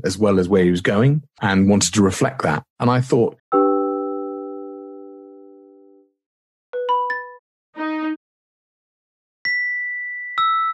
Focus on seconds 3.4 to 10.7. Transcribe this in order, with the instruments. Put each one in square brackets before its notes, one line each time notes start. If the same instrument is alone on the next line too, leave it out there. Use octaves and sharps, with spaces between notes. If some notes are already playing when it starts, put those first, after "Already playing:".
[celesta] D4 G4 B4 G5 E6
[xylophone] B4
B5
A6
[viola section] D#4
[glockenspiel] B6
E6